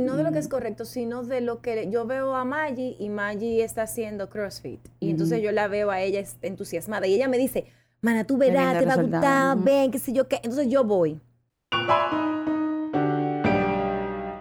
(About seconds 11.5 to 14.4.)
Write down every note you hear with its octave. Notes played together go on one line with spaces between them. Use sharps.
A#2 C#6 F#6 D7 F7
D5 E5 G#5 B5 C6 E6
D#4
D#4
D3 D4 F#4 G4
B1 G3 D4 G4 D7